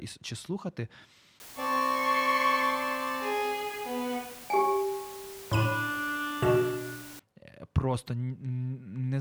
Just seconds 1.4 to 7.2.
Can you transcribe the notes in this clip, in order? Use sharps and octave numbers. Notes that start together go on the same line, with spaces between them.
C4 D5 A5 C6 C#6
G#4
B3
G4 G#5
A2 D4 B5 D#7
B2 E7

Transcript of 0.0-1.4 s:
і чи слухати,